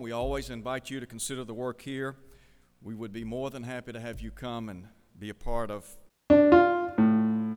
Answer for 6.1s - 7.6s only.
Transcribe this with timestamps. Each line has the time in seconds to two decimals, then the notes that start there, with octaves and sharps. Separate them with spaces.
6.30 D4
6.52 F4
6.98 A2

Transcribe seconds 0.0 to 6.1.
We always invite you to consider the work here we would be more than happy to have you come and be a part of